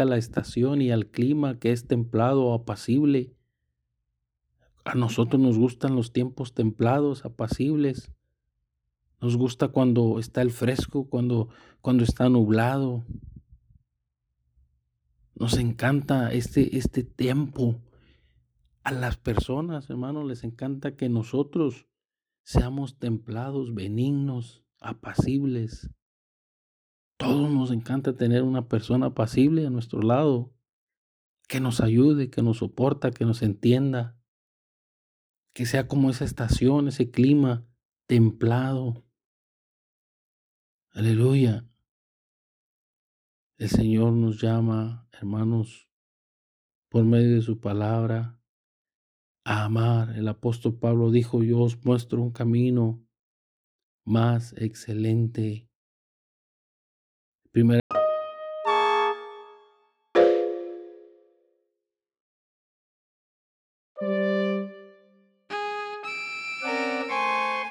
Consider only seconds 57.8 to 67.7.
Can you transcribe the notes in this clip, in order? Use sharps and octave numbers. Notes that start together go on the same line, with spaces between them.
D#5 D#6
A#3 G#4 A5 C#6
F4 G#4 B4 C5 D5 F5
G3 C5 D5
G#4
E6 D7
C4 C#4 A#4 D5 F#5
A3 C5 G#5 C6 C#6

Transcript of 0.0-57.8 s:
a la estación y al clima, que es templado o apacible. A nosotros nos gustan los tiempos templados, apacibles. Nos gusta cuando está el fresco, cuando, cuando está nublado. Nos encanta este, este tiempo. A las personas, hermanos, les encanta que nosotros seamos templados, benignos, apacibles. Todos nos encanta tener una persona apacible a nuestro lado, que nos ayude, que nos soporta, que nos entienda, que sea como esa estación, ese clima templado. Aleluya. El Señor nos llama, hermanos, por medio de su palabra, a amar. El apóstol Pablo dijo, yo os muestro un camino más excelente. Primera